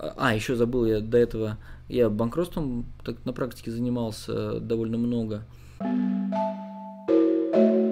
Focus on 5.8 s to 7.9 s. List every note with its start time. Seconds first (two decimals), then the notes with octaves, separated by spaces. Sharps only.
5.81 G3 B3
6.32 E5 A5
7.08 E4 F#4 A#4 C5 C#5
7.53 A3 F#4 C#5 D#5 E5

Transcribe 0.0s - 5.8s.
А, еще забыл, я до этого, я банкротством так, на практике занимался довольно много.